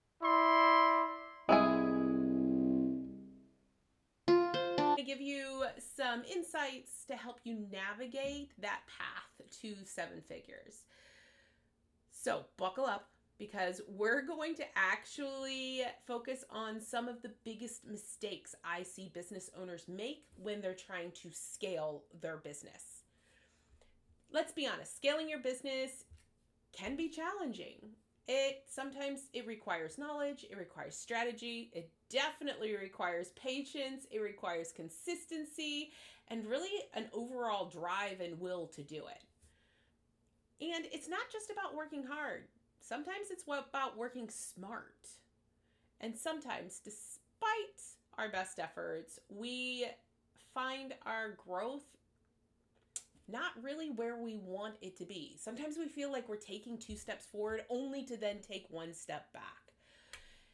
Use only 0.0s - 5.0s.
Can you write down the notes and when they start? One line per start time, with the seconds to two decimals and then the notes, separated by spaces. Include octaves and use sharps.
0.22 E4 D5 C6
1.49 C2 G#3 E4 G#4
4.28 F4
4.54 C5
4.78 D4